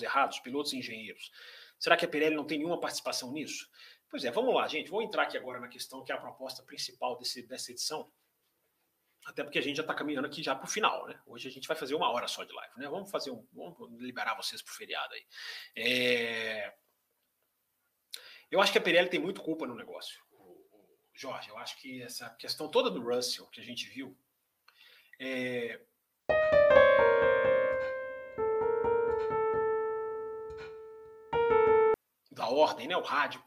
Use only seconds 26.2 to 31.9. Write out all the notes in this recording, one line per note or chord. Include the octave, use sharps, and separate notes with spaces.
D#5
D5
C5
C#5
A#4
C5
C5
A4
A#4
A#4
A4
A4
A4
A#4
A4
A4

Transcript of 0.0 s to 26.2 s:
errados, pilotos e engenheiros? Será que a Pirelli não tem nenhuma participação nisso? Pois é, vamos lá, gente. Vou entrar aqui agora na questão que é a proposta principal desse, dessa edição. Até porque a gente já está caminhando aqui já para o final, né? Hoje a gente vai fazer uma hora só de live, né? Vamos fazer um. Vamos liberar vocês para o feriado aí. É... Eu acho que a Pirelli tem muito culpa no negócio. Jorge, eu acho que essa questão toda do Russell que a gente viu, é...